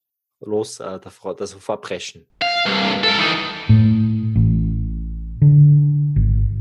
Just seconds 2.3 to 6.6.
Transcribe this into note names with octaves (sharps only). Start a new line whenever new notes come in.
F5
C2 G2
A4 A#4
E3 D#4
A2
A1
D3
G#1